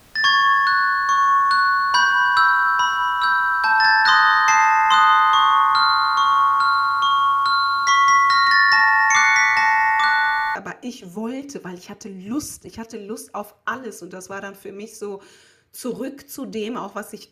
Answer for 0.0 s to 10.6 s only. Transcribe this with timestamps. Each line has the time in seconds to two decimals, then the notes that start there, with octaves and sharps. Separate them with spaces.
0.16 A6
0.24 C#6 G#6
0.67 F#6
1.09 C#6
1.51 F#6
1.94 B5 G6
2.37 E6 G6
2.79 B5
3.22 E6 G6
3.64 A5 G6
3.80 A6
3.84 G#6
4.05 C6 D#6 F#6 A#6
4.48 A5 C7
4.90 C6 D#6 F#6
5.33 C#6
5.75 F6
6.17 C#6
6.60 F6
7.02 C#6
7.46 F6
7.87 C#6 B6
8.08 B6
8.30 F6 A#6
8.47 A#6
8.51 A6
8.72 A5 A#6
9.10 C#7
9.15 D6 F#6 C7
9.36 B6
9.57 A5 A#6
10.00 D6 F#6